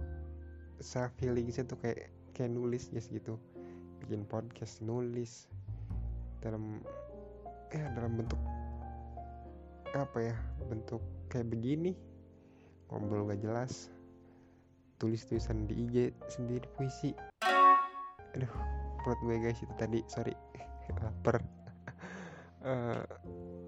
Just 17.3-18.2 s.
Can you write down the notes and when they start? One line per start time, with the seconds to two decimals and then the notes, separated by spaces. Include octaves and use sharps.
17.42 A3
17.45 F#4
17.49 C#4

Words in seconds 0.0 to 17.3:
self healing saya tuh kayak kayak nulis guys gitu. Bikin podcast nulis. Dalam ya dalam bentuk apa ya bentuk kayak begini. Ngobrol gak jelas. Tulis tulisan di IG sendiri puisi.